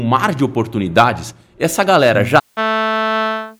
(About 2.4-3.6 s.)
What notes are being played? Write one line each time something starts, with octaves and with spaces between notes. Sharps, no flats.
A3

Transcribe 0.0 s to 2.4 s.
mar de oportunidades? Essa galera já